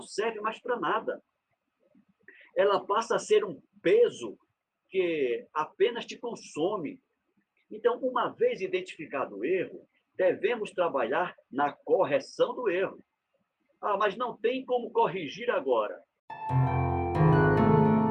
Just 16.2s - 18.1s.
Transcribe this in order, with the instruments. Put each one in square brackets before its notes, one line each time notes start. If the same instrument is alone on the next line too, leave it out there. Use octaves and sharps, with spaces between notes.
[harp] A5
F1
G5
G#1
F#6
A3
D4